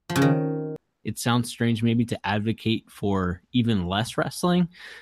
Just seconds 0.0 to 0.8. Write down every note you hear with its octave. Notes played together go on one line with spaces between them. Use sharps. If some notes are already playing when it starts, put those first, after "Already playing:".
F3
C#3
D#3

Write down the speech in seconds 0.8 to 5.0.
it sounds strange maybe to advocate for even less wrestling,